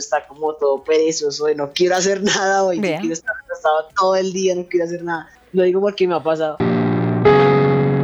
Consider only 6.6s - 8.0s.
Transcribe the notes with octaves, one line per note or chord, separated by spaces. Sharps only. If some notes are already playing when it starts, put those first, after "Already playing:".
Already playing: A#2 F3 A#3 D4 F#4 G4
C#3 F#3 B3 G#4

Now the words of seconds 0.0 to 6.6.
está como todo perezoso, de no quiero hacer nada hoy, yo quiero estar acostado todo el día, no quiero hacer nada? Lo digo porque me ha pasado.